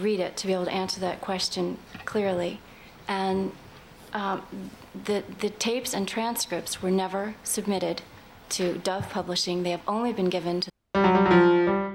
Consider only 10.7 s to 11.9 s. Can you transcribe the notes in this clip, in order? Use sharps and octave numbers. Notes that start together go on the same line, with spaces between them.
G3
F#3
G3
F#3
F3
G3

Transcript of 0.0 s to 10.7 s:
read it to be able to answer that question clearly. And um, the, the tapes and transcripts were never submitted to Dove Publishing. They have only been given to